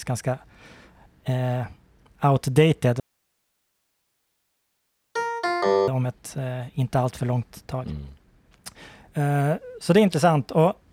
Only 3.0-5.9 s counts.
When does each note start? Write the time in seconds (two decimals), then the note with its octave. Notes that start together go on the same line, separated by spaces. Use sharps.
5.16 A#4
5.44 F4
5.63 G2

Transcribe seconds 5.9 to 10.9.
om ett eh, inte allt för långt tag. Mm. Så det är intressant och